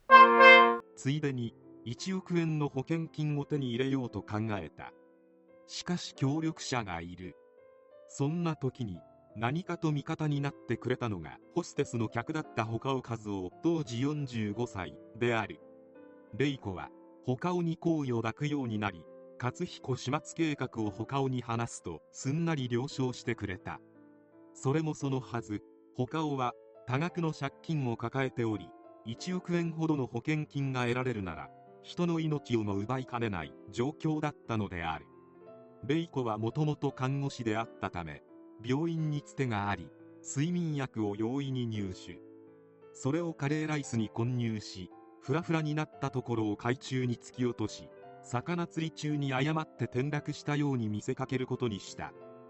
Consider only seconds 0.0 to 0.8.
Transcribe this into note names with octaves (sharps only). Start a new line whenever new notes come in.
A#3 F4 C5
C5